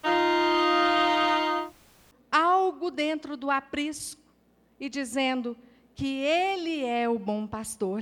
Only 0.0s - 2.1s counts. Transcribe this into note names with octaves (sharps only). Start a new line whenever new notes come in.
D#4 F4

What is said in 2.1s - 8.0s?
algo dentro do aprisco e dizendo que ele é o bom pastor.